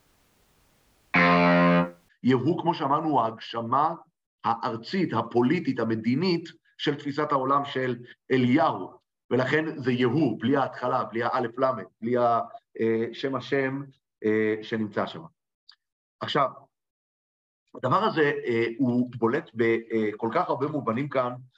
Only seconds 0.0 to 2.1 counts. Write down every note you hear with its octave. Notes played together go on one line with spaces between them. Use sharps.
F2